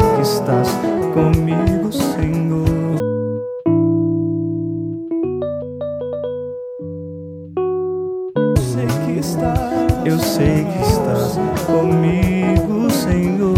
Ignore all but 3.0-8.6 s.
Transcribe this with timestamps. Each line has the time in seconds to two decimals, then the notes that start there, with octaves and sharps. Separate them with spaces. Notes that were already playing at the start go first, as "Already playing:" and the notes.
Already playing: A2 A3 D4 B4
3.66 A1 A2 E3 D4 E4
5.11 E4
5.23 F#2 D3 B3 F#4
5.42 D5
5.62 B4
5.81 D5
6.01 B4
6.13 D5
6.24 B4
6.79 F#2 E3 D4
7.57 F#4
8.35 D3 A3 D4 B4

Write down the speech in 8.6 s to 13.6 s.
Sei que estás. Eu sei que estás comigo, Senhor.